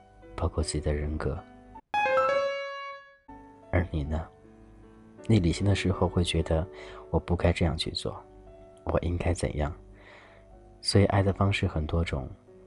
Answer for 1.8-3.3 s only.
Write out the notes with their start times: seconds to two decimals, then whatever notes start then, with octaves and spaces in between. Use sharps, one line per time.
1.94 G#5
2.06 C5
2.17 E6
2.29 C#5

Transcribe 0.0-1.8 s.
包括自己的人格。